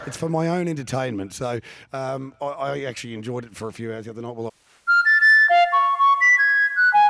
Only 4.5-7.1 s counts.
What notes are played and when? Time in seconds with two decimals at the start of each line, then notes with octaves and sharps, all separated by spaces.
4.88 F6
5.05 A6
5.21 A6
5.50 F5
5.73 C#6
5.99 C#6
6.21 B6
6.39 G#6
6.77 F#6
6.93 G#5